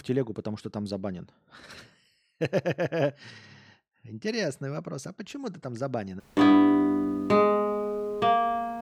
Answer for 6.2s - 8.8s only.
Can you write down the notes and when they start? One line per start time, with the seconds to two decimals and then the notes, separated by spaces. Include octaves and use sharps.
6.37 G2 B3 E4
7.30 G#3
8.22 A#3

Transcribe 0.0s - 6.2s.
в телегу, потому что там забанен. Интересный вопрос. А почему ты там забанен,